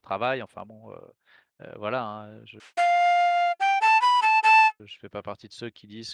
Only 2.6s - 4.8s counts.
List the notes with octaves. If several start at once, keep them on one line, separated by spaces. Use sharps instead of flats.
F5
G5
A5
B5
A5
A5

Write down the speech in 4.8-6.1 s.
ne fais pas partie de ceux qui disent